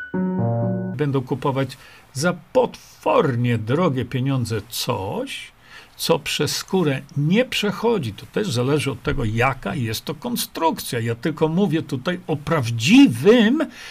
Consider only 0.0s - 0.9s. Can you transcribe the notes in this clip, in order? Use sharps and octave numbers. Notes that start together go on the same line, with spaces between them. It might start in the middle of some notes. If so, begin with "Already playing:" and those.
Already playing: F#6
F#3
A#2
F#3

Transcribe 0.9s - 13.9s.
będą kupować za potwornie drogie pieniądze coś, co przez skórę nie przechodzi. To też zależy od tego, jaka jest to konstrukcja. Ja tylko mówię tutaj o prawdziwym